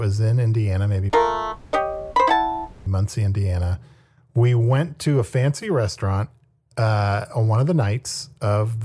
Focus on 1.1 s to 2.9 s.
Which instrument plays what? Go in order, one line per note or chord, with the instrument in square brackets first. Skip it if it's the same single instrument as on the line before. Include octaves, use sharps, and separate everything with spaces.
[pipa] A3 F4 A#4
G4 C#5 D#5
C5 B5
E4 F#5 A5